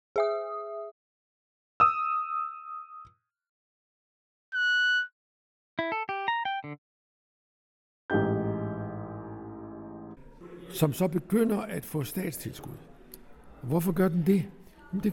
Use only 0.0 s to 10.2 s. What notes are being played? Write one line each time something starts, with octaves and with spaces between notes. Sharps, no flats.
G#4 E5 D#6
D#6 E6
F#6
E4
A4
G4
A#5
G5
D3
A1 G#2 D#4 G4 G6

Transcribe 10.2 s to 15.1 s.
som så begynder at få statstilskud. Hvorfor gør den det? Det